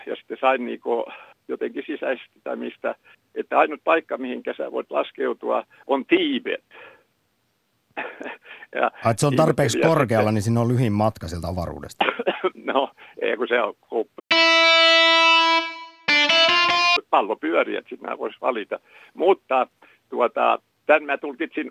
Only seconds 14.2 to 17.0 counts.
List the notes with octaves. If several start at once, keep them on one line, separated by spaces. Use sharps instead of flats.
E4
D4
E4
F4
F4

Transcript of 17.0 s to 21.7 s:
pallo pyörii, että mä voisi valita. Mutta tuota, tämän mä tulkitsin